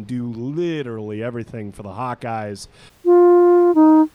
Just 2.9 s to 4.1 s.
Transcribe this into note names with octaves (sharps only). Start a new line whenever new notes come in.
F4
D#4